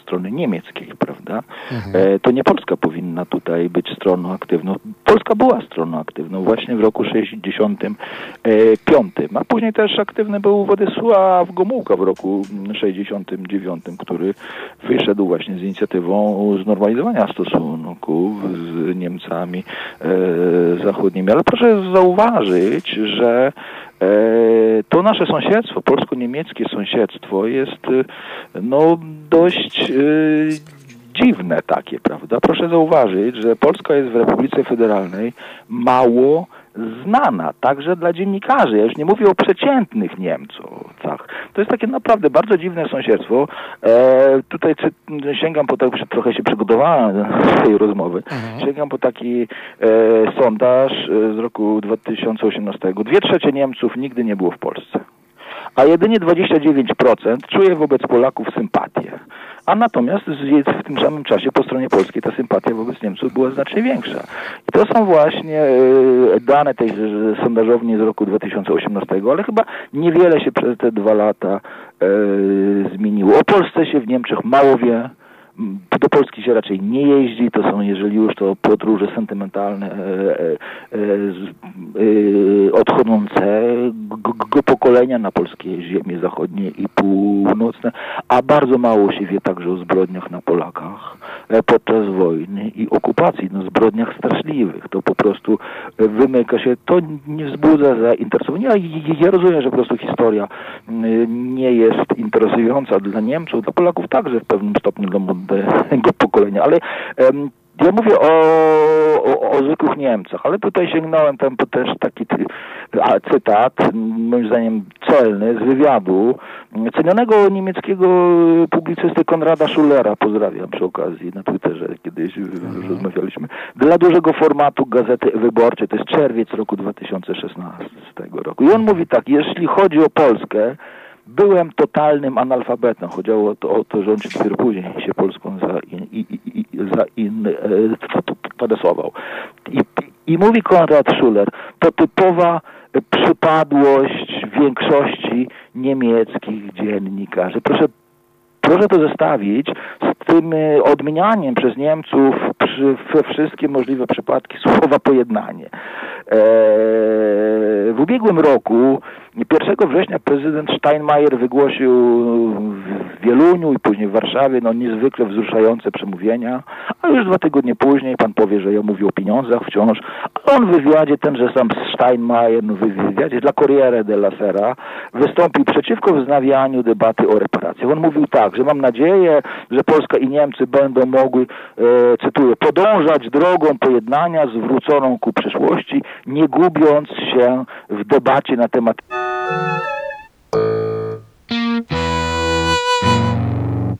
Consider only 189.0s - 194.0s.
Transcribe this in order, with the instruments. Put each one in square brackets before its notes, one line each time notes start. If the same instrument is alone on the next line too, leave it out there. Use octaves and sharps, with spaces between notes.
[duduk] F#4 [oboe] D#5 [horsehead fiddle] A5
[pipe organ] D#3 F3 A#4 [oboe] E6
[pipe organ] C#5 D5
[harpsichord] A1
[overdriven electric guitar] A#3
[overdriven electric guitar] E2 E3 [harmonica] B4
[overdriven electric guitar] F#2 A#2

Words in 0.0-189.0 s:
strony niemieckiej, prawda? Mhm. E, to nie Polska powinna tutaj być stroną aktywną. Polska była stroną aktywną właśnie w roku 65, a później też aktywny był Władysław Gomułka w roku 69, który wyszedł właśnie z inicjatywą znormalizowania stosunków z Niemcami e, zachodnimi. Ale proszę zauważyć, że e, to nasze sąsiedztwo, polsko-niemieckie sąsiedztwo jest e, no dość dziwne takie, prawda? Proszę zauważyć, że Polska jest w Republice Federalnej mało znana, także dla dziennikarzy. Ja już nie mówię o przeciętnych Niemcach. To jest takie naprawdę bardzo dziwne sąsiedztwo. E, tutaj sięgam po tak, trochę się przygotowałem do tej rozmowy, mhm. sięgam po taki e, sondaż e, z roku 2018. Dwie trzecie Niemców nigdy nie było w Polsce a jedynie 29% czuje wobec Polaków sympatię. A natomiast w tym samym czasie po stronie polskiej ta sympatia wobec Niemców była znacznie większa. I to są właśnie e, dane tej sondażowni z roku 2018, ale chyba niewiele się przez te dwa lata e, zmieniło. O Polsce się w Niemczech mało wie, do Polski się raczej nie jeździ, to są jeżeli już to podróże sentymentalne e, e, e, odchodzącego pokolenia na polskie ziemie zachodnie i północne, a bardzo mało się wie także o zbrodniach na Polakach podczas wojny i okupacji, no zbrodniach straszliwych. To po prostu wymyka się, to nie wzbudza zainteresowania. Ja, ja rozumiem, że po prostu historia nie jest interesująca dla Niemców, dla Polaków także w pewnym stopniu młodego pokolenia, ale ja mówię o, o, o, zwykłych Niemcach, ale tutaj sięgnąłem tam po też taki a, cytat, moim zdaniem celny, z wywiadu cenionego niemieckiego publicysty Konrada Schulera, pozdrawiam przy okazji na Twitterze, kiedyś mhm. rozmawialiśmy, dla dużego formatu Gazety Wyborczej, to jest czerwiec roku 2016 roku. I on mówi tak, jeśli chodzi o Polskę, byłem totalnym analfabetą. Chodziło o to, o to że on się dopiero później się Polską zainteresował. I, I mówi Konrad Schuller, to typowa przypadłość większości niemieckich dziennikarzy. Proszę Proszę to zestawić z tym e, odmienianiem przez Niemców przy, we wszystkie możliwe przypadki słowa pojednanie. Eee, w ubiegłym roku, 1 września prezydent Steinmeier wygłosił w Wieluniu i później w Warszawie no, niezwykle wzruszające przemówienia, a już dwa tygodnie później pan powie, że ja mówię o pieniądzach wciąż, a on w wywiadzie, tenże sam Steinmeier, no, w wywiadzie dla Corriere della Sera wystąpił przeciwko wznawianiu debaty o reparacjach. On mówił tak, że mam nadzieję, że Polska i Niemcy będą mogły, e, cytuję, podążać drogą pojednania zwróconą ku przyszłości, nie gubiąc się w debacie na temat